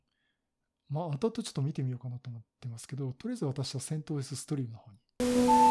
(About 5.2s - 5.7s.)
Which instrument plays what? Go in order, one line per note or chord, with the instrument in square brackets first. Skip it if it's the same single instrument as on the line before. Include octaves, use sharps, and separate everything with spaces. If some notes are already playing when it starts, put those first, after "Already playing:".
Already playing: [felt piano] B3
B3
[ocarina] A5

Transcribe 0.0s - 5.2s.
まあ後々ちょっと見てみようかなと思ってますけど、とりあえず私はセント OS ストリームの方に